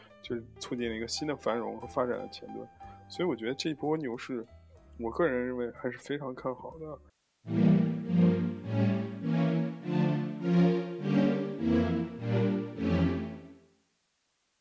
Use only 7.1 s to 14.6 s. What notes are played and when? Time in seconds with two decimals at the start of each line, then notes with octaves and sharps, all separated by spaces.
7.43 A2 E3 G3 A#3
8.03 G2 F3 A#3
8.61 A2 G3 C#4
9.20 E3 A#3 C#4
9.79 D3 F3 A3 D4
10.38 F3 C#4 F4 A#4
10.97 D3 G3 A#3 C#4 G4
11.56 F2 E3 A#3 E4
12.15 A#2 G3 A#3 D4
12.73 F2 E3 A3 C#4 G4